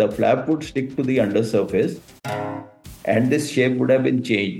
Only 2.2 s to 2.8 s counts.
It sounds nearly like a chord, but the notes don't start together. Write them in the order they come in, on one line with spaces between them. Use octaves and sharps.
C#3 G#2 E2